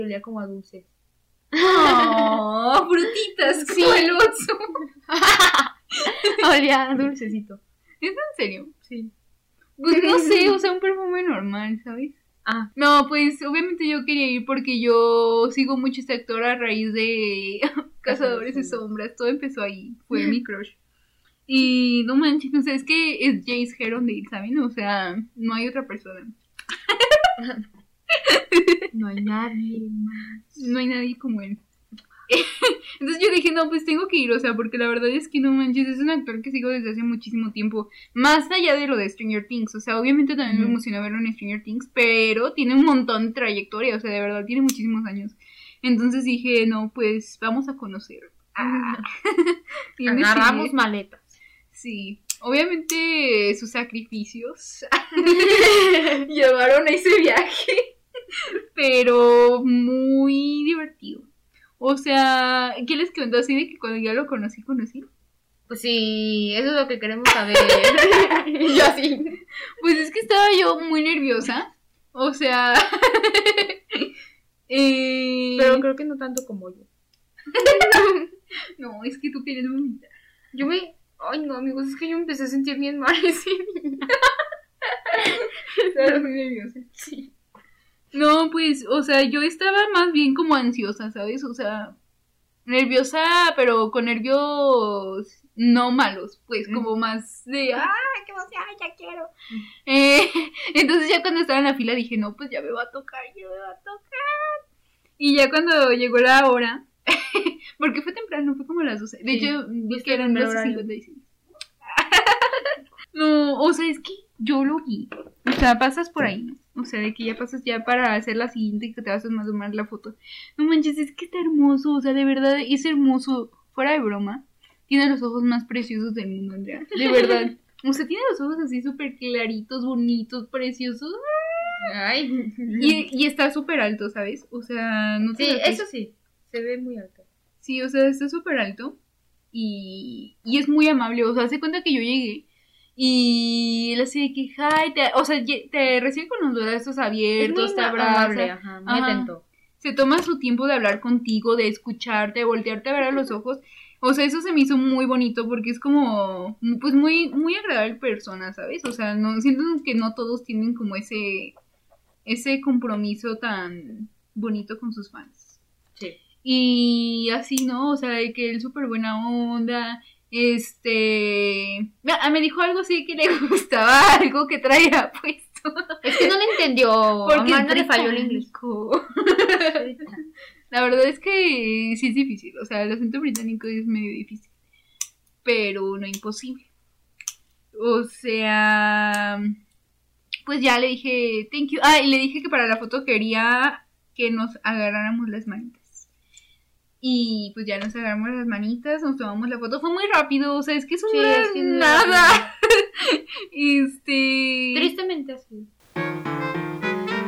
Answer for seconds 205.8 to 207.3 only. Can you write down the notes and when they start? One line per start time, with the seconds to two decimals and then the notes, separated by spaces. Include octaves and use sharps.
205.96 D#3 F3 C#5
206.25 D3 E3
206.39 C5
206.54 D#3 F3
206.82 F#3 G#3 B4
207.07 A4
207.11 G3 A3 A#4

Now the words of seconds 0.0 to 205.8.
olía como a dulce. Oh, frutitas, Sí. como el oso. olía dulcecito. ¿Es en serio? Sí. Pues no sé, o sea, un perfume normal, ¿sabes? Ah, No, pues obviamente yo quería ir porque yo sigo mucho este actor a raíz de Cazadores de Sombras. Todo empezó ahí, fue mi crush. Y no manches, o sea, es que es Jace Herondale, ¿saben? O sea, no hay otra persona. no hay nadie más. No hay nadie como él. Entonces yo dije, no, pues tengo que ir, o sea, porque la verdad es que no manches, es un actor que sigo desde hace muchísimo tiempo, más allá de lo de Stranger Things, o sea, obviamente también me Ujú. emociona verlo en Stranger Things, pero tiene un montón de trayectoria, o sea, de verdad, tiene muchísimos años. Entonces dije, no, pues vamos a conocer. Ah. Agarramos maletas. Sí, obviamente sus sacrificios llevaron a ese viaje, pero muy divertido. O sea, ¿qué les cuento? Así de que cuando ya lo conocí, conocí. Pues sí, eso es lo que queremos saber. yo así. Pues es que estaba yo muy nerviosa. O sea... eh, Pero creo que no tanto como yo. No, es que tú quieres vomitar. Yo me... Ay, no, amigos, es que yo empecé a sentir bien mal ese día. Estaba muy nerviosa. Sí. No, pues, o sea, yo estaba más bien como ansiosa, ¿sabes? O sea, nerviosa, pero con nervios no malos, pues, como más de, ¡ah, qué emoción, ya quiero! Eh, entonces ya cuando estaba en la fila dije, no, pues ya me va a tocar, ya me va a tocar. Y ya cuando llegó la hora, porque fue temprano, fue como las 12. De Sí, hecho, vi que eran horario. 12.56. No, o sea, es que yo lo vi. O sea, pasas por ahí. O sea, de que ya pasas ya para hacer la siguiente y que te vas a tomar la foto. No manches, es que está hermoso. O sea, de verdad es hermoso. Fuera de broma. Tiene los ojos más preciosos del mundo, Andrea. De verdad. O sea, tiene los ojos así súper claritos, bonitos, preciosos. Ay. Y, y está súper alto, ¿sabes? O sea, no te Sí, eso sí. Se ve muy alto. Sí, o sea, está súper alto y, y es muy amable. O sea, hace cuenta que yo llegué Y él así de que, hi, te, o sea, te recibe con los brazos abiertos, te amable, abraza. ajá, muy Ajá. atento. Se toma su tiempo de hablar contigo, de escucharte, de voltearte a ver a los ojos. O sea, eso se me hizo muy bonito porque es como, pues muy, muy agradable persona, ¿sabes? O sea, no, siento que no todos tienen como ese, ese compromiso tan bonito con sus fans. Sí. Y así, ¿no? O sea, de que él súper buena onda. Este. Ah, me dijo algo así que le gustaba, algo que traía puesto. Es que no le entendió. Porque es le falló el inglés. La verdad es que sí es difícil. O sea, el acento británico es medio difícil. Pero no imposible. O sea. Pues ya le dije, thank you. Ah, y le dije que para la foto quería que nos agarráramos las manitas. Y pues ya nos agarramos las manitas, nos tomamos la foto. Fue muy rápido, o sea, es que eso Sí, no es que nada. este. Tristemente así.